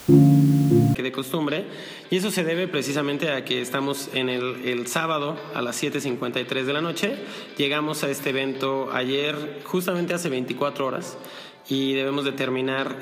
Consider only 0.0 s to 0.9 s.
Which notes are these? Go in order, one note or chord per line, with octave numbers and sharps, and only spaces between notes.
D3 F3 A3 C#4 F4
A#2 A3 D4 F4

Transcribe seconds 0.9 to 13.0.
que de costumbre. Y eso se debe precisamente a que estamos en el, el sábado a las 7.53 de la noche. Llegamos a este evento ayer, justamente hace 24 horas, y debemos de terminar